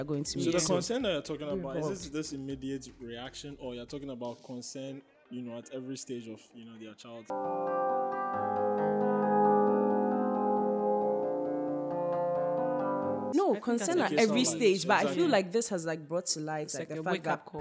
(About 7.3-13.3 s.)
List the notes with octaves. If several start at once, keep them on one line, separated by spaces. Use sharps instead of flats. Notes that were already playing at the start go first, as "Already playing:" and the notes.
Already playing: C3 G3 D4
F3
G4
B3
G4
G#2
G#2
D#3
B3
G#4
D4
B2
B2
C4
G#3
F3
G#3
D3
D3
D3
D3
F3
F3
D3
B3
G3
G#2